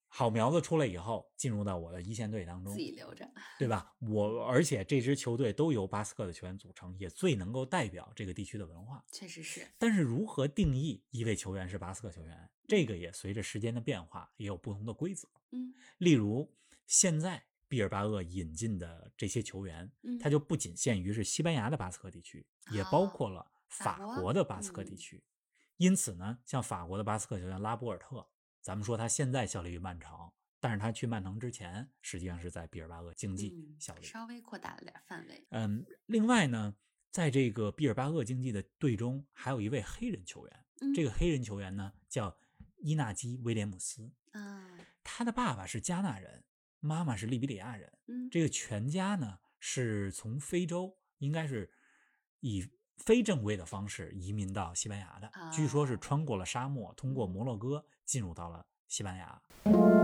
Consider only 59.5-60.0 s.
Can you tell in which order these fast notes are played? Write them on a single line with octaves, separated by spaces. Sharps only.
G#3 A3 F#3 F4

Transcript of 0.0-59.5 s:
好苗子出来以后，进入到我的一线队当中，自己留着，对吧？我而且这支球队都由巴斯克的球员组成，也最能够代表这个地区的文化。确实是。但是如何定义一位球员是巴斯克球员，这个也随着时间的变化也有不同的规则。嗯，例如现在毕尔巴鄂引进的这些球员，嗯，它就不仅限于是西班牙的巴斯克地区，也包括了法国的巴斯克地区。因此呢，像法国的巴斯克球员拉波尔特。咱们说他现在效力于曼城，但是他去曼城之前，实际上是在毕尔巴鄂竞技效力，稍微扩大了点范围。嗯，另外呢，在这个毕尔巴鄂竞技的队中，还有一位黑人球员，嗯、这个黑人球员呢叫伊纳基·威廉姆斯啊，他的爸爸是加纳人，妈妈是利比里亚人。嗯，这个全家呢是从非洲，应该是以非正规的方式移民到西班牙的。据说是穿过了沙漠，通过摩洛哥进入到了西班牙。